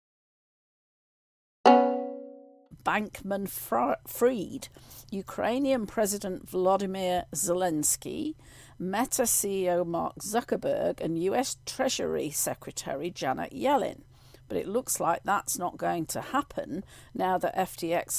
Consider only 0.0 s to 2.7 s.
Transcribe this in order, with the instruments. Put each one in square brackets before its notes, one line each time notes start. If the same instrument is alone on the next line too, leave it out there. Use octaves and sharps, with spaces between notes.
[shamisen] B3 C#4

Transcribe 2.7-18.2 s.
Bankman Fried, Ukrainian President Volodymyr Zelensky, Meta CEO Mark Zuckerberg, and US Treasury Secretary Janet Yellen. But it looks like that's not going to happen now that FTX